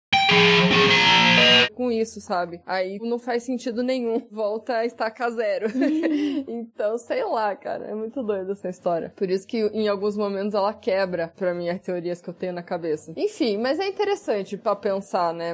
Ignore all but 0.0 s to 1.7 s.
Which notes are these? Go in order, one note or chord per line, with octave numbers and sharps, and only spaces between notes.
G5
F3 G#4
C4 G#4
F3 A#5
B4 D#5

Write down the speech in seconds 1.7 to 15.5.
com isso, sabe? Aí não faz sentido nenhum. Volta a estacar zero. então, sei lá, cara. É muito doido essa história. Por isso que em alguns momentos ela quebra pra mim as teorias que eu tenho na cabeça. Enfim, mas é interessante pra pensar, né?